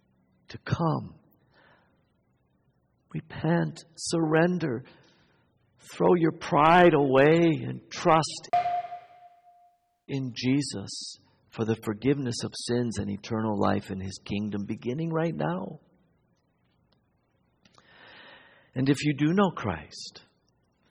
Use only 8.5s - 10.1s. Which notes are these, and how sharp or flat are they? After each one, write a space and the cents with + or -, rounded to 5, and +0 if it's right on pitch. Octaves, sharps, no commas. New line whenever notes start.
F5 +15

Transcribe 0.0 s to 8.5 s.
to come. Repent, surrender, throw your pride away, and trust